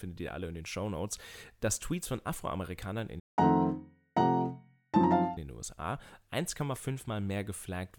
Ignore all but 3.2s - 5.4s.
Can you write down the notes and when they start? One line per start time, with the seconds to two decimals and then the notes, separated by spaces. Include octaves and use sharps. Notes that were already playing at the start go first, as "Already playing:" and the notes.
3.38 F2 D#3 A3 C4 F#5 A#5
4.17 C3 F3 A3 F#5 A#5
4.94 F#2 F3 C4 D#4 A5
5.03 A#5
5.11 F5 A5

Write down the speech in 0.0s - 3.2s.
findet ihr alle in den Show Notes, dass Tweets von Afroamerikanern in